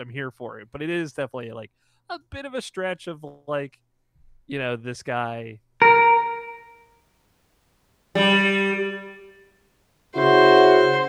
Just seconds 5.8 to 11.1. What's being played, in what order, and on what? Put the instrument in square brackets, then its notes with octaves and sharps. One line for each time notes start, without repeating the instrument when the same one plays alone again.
[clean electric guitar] A#4
[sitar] G3
[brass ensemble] C#3 E4 F#4 [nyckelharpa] C5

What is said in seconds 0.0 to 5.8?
I'm here for it. But it is definitely like a bit of a stretch of like you know this guy